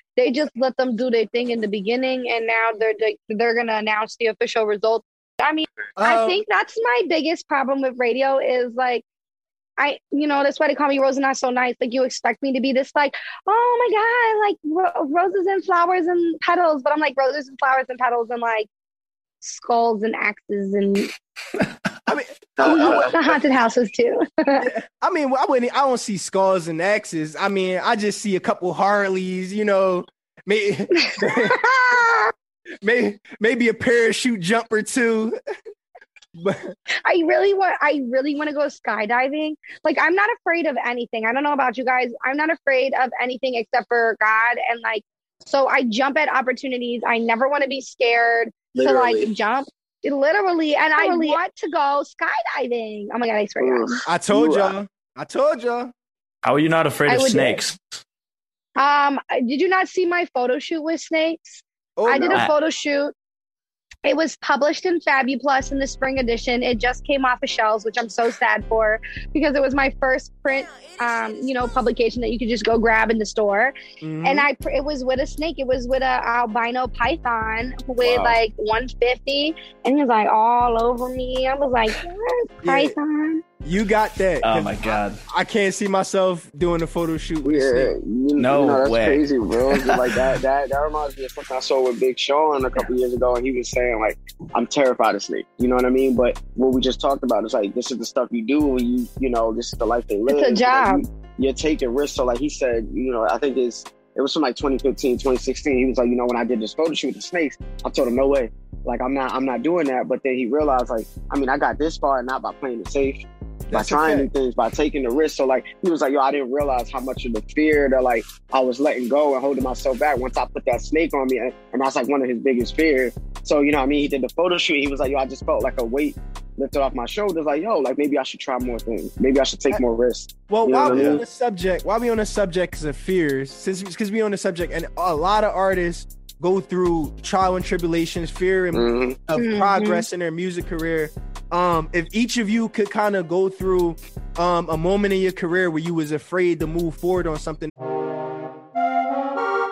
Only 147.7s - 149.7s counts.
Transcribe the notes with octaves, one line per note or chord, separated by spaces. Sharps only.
C3 D#3
C4 F5
C4 C#4
G4 A#4 C#6 F6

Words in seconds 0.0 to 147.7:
they just let them do their thing in the beginning, and now they're they, they're gonna announce the official results. I mean, I Uh, think that's my biggest problem with radio is like. I, you know, that's why they call me Rose and Not So Nice. Like, you expect me to be this, like, oh my God, like ro- roses and flowers and petals. But I'm like, roses and flowers and petals and like skulls and axes and I mean, uh, I, uh, the haunted houses too. I mean, I wouldn't. I don't see skulls and axes. I mean, I just see a couple Harleys. You know, maybe maybe maybe a parachute jump or two. But I really want I really want to go skydiving. Like I'm not afraid of anything. I don't know about you guys. I'm not afraid of anything except for God and like so I jump at opportunities. I never want to be scared to like jump. Literally, and I want to go skydiving. Oh my god, I swear to God. I told You- y'all. I told y'all. How are you not afraid I of would do it. snakes? Um, did you not see my photo shoot with snakes? Oh, I did a photo shoot. It was published in Fabu Plus in the spring edition. It just came off the shelves, which I'm so sad for because it was my first print, um, you know, publication that you could just go grab in the store. Mhm. And I, it was with a snake. It was with a albino python who weighed Wow. like 150, and he was like all over me. I was like, "Yes, Yeah. Python. you got that. Oh my god! I, I can't see myself doing a photo shoot with a Yeah, you, No you know, that's way. crazy, bro. Like that, that, that reminds me of something I saw with Big Sean a couple years ago, and he was saying like, "I'm terrified of snakes." You know what I mean? But what we just talked about is like, this is the stuff you do when you, you know, this is the life they live. It's a Like, job. you- you're taking risks. So like he said, you know, I think it's it was from like 2015, 2016. He was like, you know, when I did this photo shoot with the snakes, I told him no way. Like I'm not I'm not doing that. But then he realized like, I mean, I got this far not by playing it safe. By That's a trying new things, by taking the risk. So like he was like, yo, I didn't realize how much of the fear that like I was letting go and holding myself back once I put that snake on me. And, and that's like one of his biggest fears. So, you know what I mean? He did the photo shoot. He was like, yo, I just felt like a weight lifted off my shoulders. Like, yo, like maybe I should try more things. Maybe I should take more risks. Well, You know while what I we on the subject, while we on the subject of fears, since because we on the subject, and a lot of artists go through trial and tribulations, fear and Mhm. of Mhm. progress in their music career. Um, if each of you could kind of go through um, a moment in your career where you was afraid to move forward on something